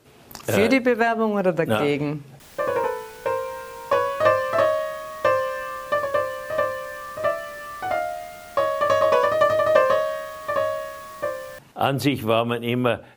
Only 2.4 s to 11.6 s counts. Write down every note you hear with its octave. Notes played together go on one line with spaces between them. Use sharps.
C5 D5
B4 C#5
A#4 C5
A4 B4
A#4 C5
B4 C#5
D#5
C5 D5
E5
C#5 D#5
C5 D5
D5
C#5
C5 D5
D#5
C5 D5
D#5
D5 E5
F#5
D#5 F5
C#5 D#5
D5
C#5 D#5
C#5 D#5
B4 C#5
D5
D#5
D5
D#5
D5
D#5
C5 D5
C#5 D#5
D5
C#5 D#5
C5 D5